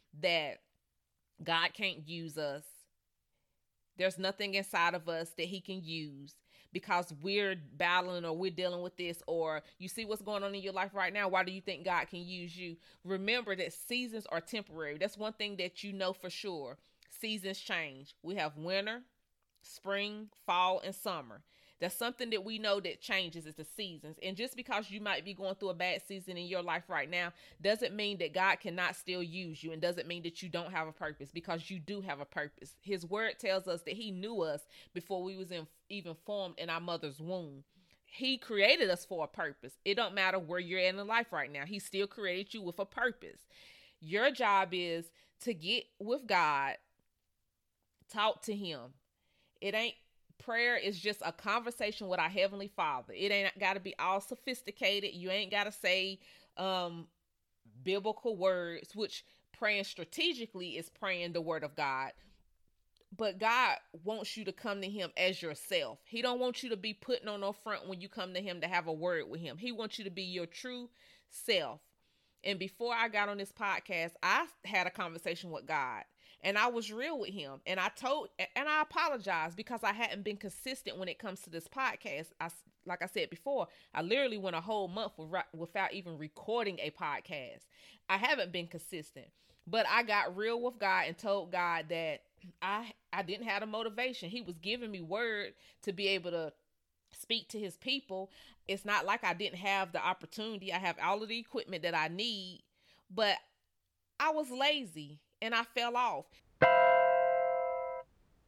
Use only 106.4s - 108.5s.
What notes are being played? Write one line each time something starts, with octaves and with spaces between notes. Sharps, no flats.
C5 E5 F5 B5